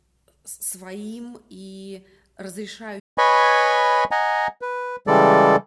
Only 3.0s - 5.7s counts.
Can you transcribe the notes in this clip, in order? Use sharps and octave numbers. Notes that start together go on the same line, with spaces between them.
B4 C#5 D#5 G#5 B5 C#6
D#5 F#5 G#5 A#5
B4
C#3 E3 G3 G#3 A4 D5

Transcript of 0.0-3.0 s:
своим и разрешаю